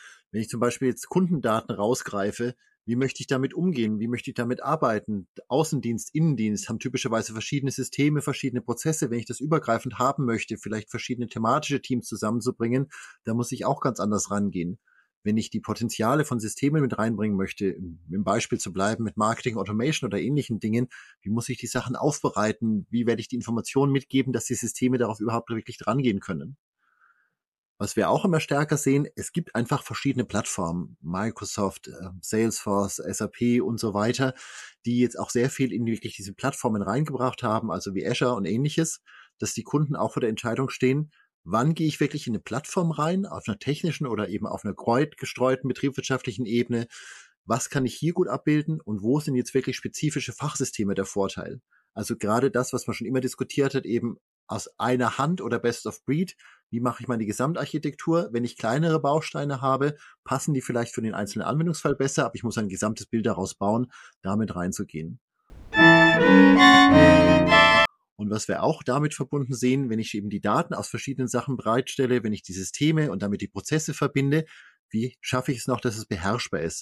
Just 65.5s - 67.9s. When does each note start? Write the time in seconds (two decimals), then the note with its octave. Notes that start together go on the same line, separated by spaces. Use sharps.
65.75 E3 E4 A5 A6
66.19 G3 C#4 A#4 B4
66.57 C#4 F#5 C6 C#6 A6 A#6
66.89 F2 D3 F3 C4 D#4 D#5
67.48 D5 E5 A5 C6